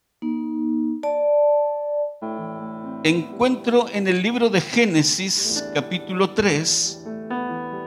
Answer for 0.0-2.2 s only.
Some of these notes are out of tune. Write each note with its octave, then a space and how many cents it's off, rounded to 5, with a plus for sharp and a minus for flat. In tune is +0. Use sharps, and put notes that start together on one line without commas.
A#3 +40 D#4 +0
D5 +0 A5 +0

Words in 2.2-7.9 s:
Encuentro en el libro de Génesis capítulo 3,